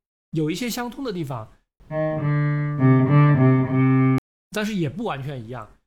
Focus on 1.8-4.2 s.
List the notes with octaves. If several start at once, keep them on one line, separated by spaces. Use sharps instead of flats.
D#3
D3
C3
D3
C3
C3